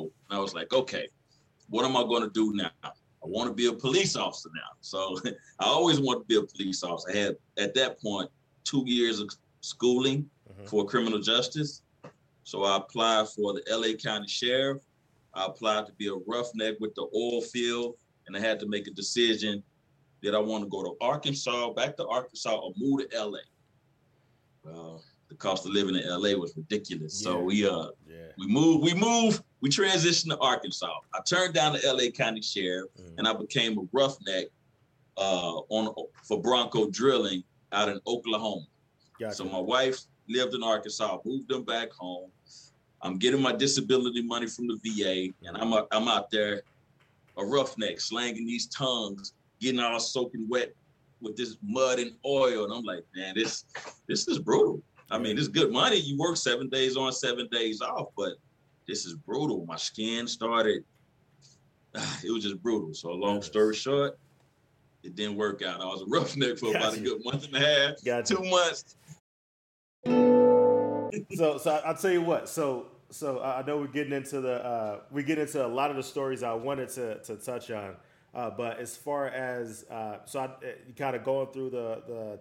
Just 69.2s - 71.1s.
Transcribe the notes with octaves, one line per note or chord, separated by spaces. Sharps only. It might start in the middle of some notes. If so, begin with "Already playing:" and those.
A2 F3 B3 D4 A4 B4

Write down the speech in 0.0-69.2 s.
And I was like, okay, what am I going to do now? I want to be a police officer now. So I always wanted to be a police officer. I had at that point two years of schooling mm-hmm. for criminal justice. So I applied for the LA County Sheriff. I applied to be a roughneck with the oil field, and I had to make a decision that I want to go to Arkansas, back to Arkansas, or move to LA. Well, the cost of living in LA was ridiculous. Yeah. So we uh yeah. we moved, we moved, we transitioned to Arkansas. I turned down the LA County Sheriff mm. and I became a roughneck uh on for Bronco drilling out in Oklahoma. Gotcha. So my wife lived in Arkansas, moved them back home. I'm getting my disability money from the VA, and I'm a, I'm out there a roughneck slanging these tongues, getting all soaking wet with this mud and oil, and I'm like, man, this this is brutal. I mean, it's good money. You work seven days on, seven days off, but this is brutal. My skin started. It was just brutal. So, long story short, it didn't work out. I was a roughneck for about a good month and a half, two months.